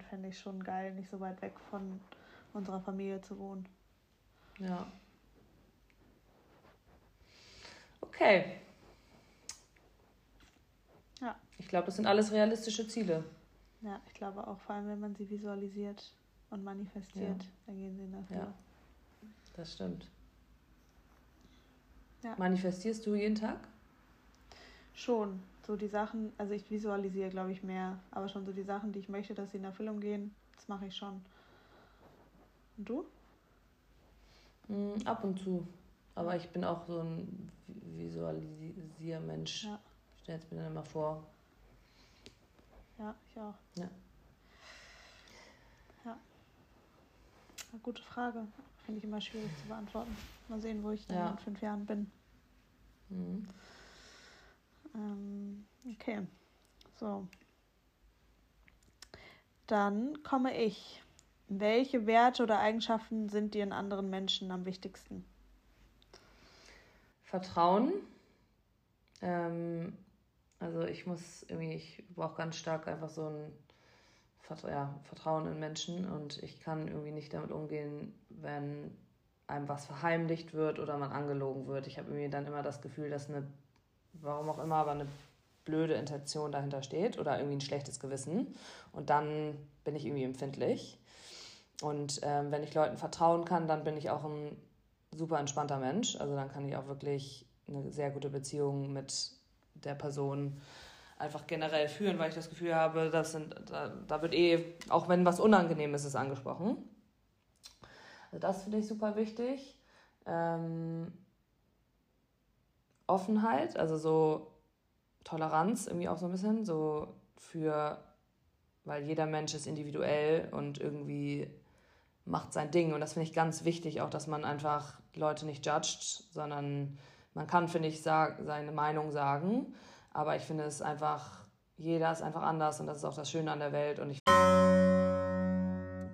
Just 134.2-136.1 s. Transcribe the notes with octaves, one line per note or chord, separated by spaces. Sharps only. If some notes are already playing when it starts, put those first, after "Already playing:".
F#2 F#3 C6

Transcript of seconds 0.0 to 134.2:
fände ich schon geil, nicht so weit weg von unserer Familie zu wohnen. Ja. Okay. Ja. Ich glaube, das sind alles realistische Ziele. Ja, ich glaube auch, vor allem wenn man sie visualisiert und manifestiert, ja. dann gehen sie in Erfüllung. Ja, das stimmt. Ja. Manifestierst du jeden Tag? Schon. So die Sachen, also ich visualisiere, glaube ich, mehr, aber schon so die Sachen, die ich möchte, dass sie in Erfüllung gehen, das mache ich schon. Und du? Mm, ab und zu. Aber ich bin auch so ein Visualisiermensch. Ja. Ich stelle es mir dann immer vor, ja, ich auch. Ja. Ja. Eine gute Frage. Finde ich immer schwierig zu beantworten. Mal sehen, wo ich dann ja. in fünf Jahren bin. Mhm. Ähm, okay. So. Dann komme ich. Welche Werte oder Eigenschaften sind dir in anderen Menschen am wichtigsten? Vertrauen. Ähm, also ich muss irgendwie, ich brauche ganz stark einfach so ein ja, Vertrauen in Menschen und ich kann irgendwie nicht damit umgehen, wenn einem was verheimlicht wird oder man angelogen wird. Ich habe irgendwie dann immer das Gefühl, dass eine, warum auch immer, aber eine blöde Intention dahinter steht oder irgendwie ein schlechtes Gewissen. Und dann bin ich irgendwie empfindlich. Und ähm, wenn ich Leuten vertrauen kann, dann bin ich auch ein super entspannter Mensch. Also dann kann ich auch wirklich eine sehr gute Beziehung mit der Person einfach generell führen, weil ich das Gefühl habe, das sind, da, da wird eh, auch wenn was Unangenehmes ist, angesprochen. Also das finde ich super wichtig. Ähm, Offenheit, also so Toleranz irgendwie auch so ein bisschen, so für, weil jeder Mensch ist individuell und irgendwie macht sein Ding. Und das finde ich ganz wichtig, auch dass man einfach Leute nicht judgt, sondern man kann, finde ich, seine Meinung sagen, aber ich finde es einfach jeder ist einfach anders und das ist auch das Schöne an der Welt und ich